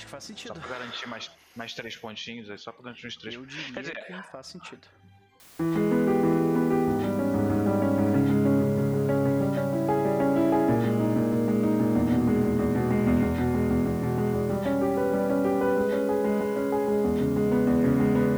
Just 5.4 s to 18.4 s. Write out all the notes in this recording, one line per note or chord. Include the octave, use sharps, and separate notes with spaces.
E3
G#3
B3
G4
E3
G#3
B3
G4
G#2
G3
C#4
G#2
G#2
G3
C#4
G#2
C#3
G#3
C#4
C#3
C#3
G#3
C#4
C#3
G3
C#4
E4
G#4
G3
C#4
E4
G#4
A#2
G#3
D#4
A#2
A#2
G#3
D#4
A#2
E2
B2
G#3
E2
E2
B2
G#3
E2
E2
B2
G#3
E2
E2
B2
G#3
E2
G3
C#4
G4
B4
G3
C#4
G4
B4
G#3
C#4
G#4
G#3
G#3
C#4
G#4
G#3
E2
C#3
G#3
B3
E2
C#3
G#3
B3